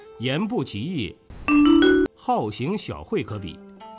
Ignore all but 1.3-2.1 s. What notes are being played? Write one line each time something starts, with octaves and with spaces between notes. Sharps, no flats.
D4
E4
F#4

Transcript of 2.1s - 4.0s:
好行小惠可比，